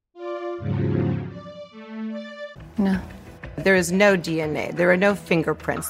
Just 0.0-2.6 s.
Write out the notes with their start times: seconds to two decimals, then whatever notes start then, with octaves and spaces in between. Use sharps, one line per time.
0.14 F4 D5
0.58 E2 G#2 C#3 F3 F#3
1.28 D5
1.71 A3
2.08 D5 A6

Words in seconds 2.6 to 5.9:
No. There is no DNA. There are no fingerprints.